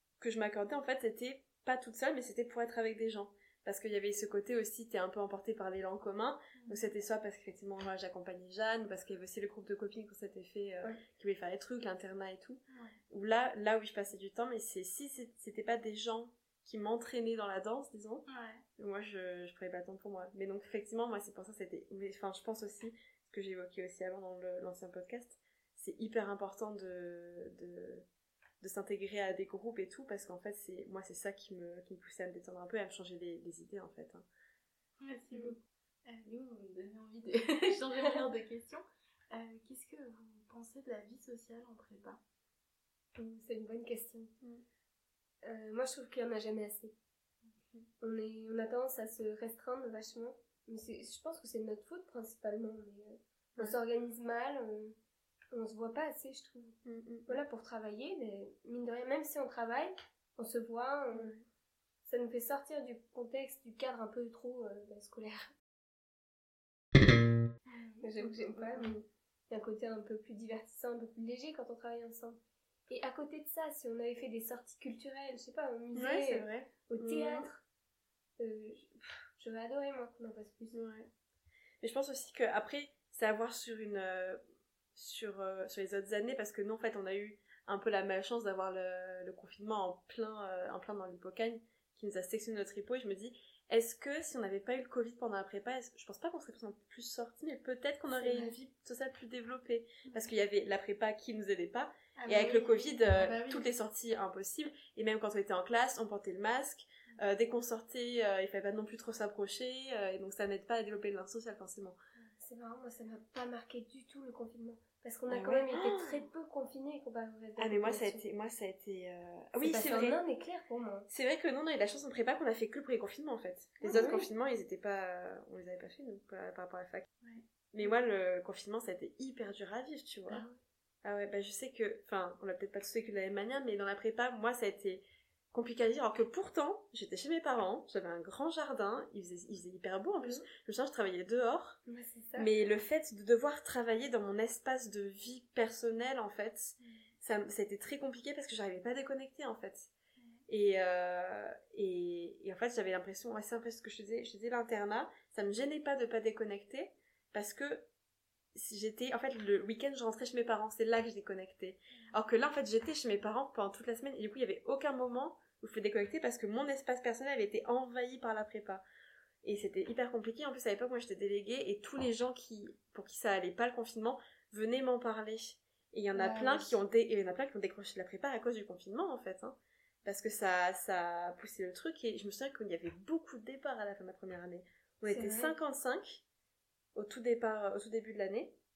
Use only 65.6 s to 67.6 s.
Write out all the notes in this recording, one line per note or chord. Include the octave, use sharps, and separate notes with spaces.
B2
G2
A#2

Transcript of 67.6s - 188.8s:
Mm. J'aime j'aime pas, mais il y a un côté un peu plus divertissant, un peu plus léger quand on travaille ensemble. Et à côté de ça, si on avait fait des sorties culturelles, je sais pas, au musée, au théâtre, euh, j'aurais adoré moi qu'on en fasse plus. Mais je pense aussi que après, c'est à voir sur une euh, sur, euh, sur les autres années parce que nous en fait on a eu un peu la malchance d'avoir le, le, confinement en plein, euh, en plein dans l'hypocagne qui nous a sectionné notre hypo et je me dis est-ce que si on n'avait pas eu le Covid pendant la prépa, je pense pas qu'on serait plus sorti, mais peut-être qu'on aurait une vie sociale plus développée. Parce qu'il y avait la prépa qui nous aidait pas. Ah et bah avec le Covid, euh, ah bah toutes les sorties impossibles. Et même quand on était en classe, on portait le masque. dès qu'on sortait, il fallait pas non plus trop s'approcher. et donc ça n'aide pas à développer le lien social forcément. C'est marrant, moi ça m'a pas marqué du tout le confinement. Parce qu'on a ah quand même été très peu confinés comparé au reste Ah mais moi ça a été moi ça a été euh... oui c'est vrai. Clair pour moi. C'est vrai que non on a eu la chance en prépa qu'on a fait que le premier confinement en fait. Les ah autres confinements ils étaient pas on les avait pas fait nous par, rapport à la fac. Ouais. Mais moi le confinement ça a été hyper dur à vivre tu vois. Ah, ah ouais bah je sais que enfin on l'a peut-être pas tous vécu de la même manière mais dans la prépa moi ça a été compliqué à dire, alors que pourtant, j'étais chez mes parents, j'avais un grand jardin, il faisait, il faisait hyper beau en plus, le soir je travaillais dehors, mais le fait de devoir travailler dans mon espace de vie personnelle, en fait, mm. ça, ça a été très compliqué parce que j'arrivais pas à déconnecter, en fait. Et, euh, et, et, en fait, j'avais l'impression, ouais, c'est un peu ce que je disais, je disais l'internat, ça me gênait pas de pas déconnecter, parce que j'étais en fait le week-end je rentrais chez mes parents. C'est là que je déconnectais. Alors que là en fait j'étais chez mes parents pendant toute la semaine. Et du coup il y avait aucun moment où je pouvais déconnecter parce que mon espace personnel avait été envahi par la prépa. Et c'était hyper compliqué. En plus à l'époque moi j'étais déléguée et tous les gens qui pour qui ça allait pas le confinement venaient m'en parler. Et il y en a plein qui ont il y en a plein qui ont décroché de la prépa à cause du confinement en fait hein. parce que ça ça a poussé le truc et je me souviens qu'il y avait beaucoup de départs à la fin de ma première année. On était 55 au tout départ, au tout début de l'année.